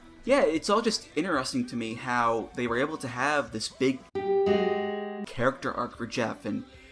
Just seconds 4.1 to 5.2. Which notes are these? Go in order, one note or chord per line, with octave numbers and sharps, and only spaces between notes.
G4
G#3 F#4 G4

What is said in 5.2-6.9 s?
character arc for Jeff, and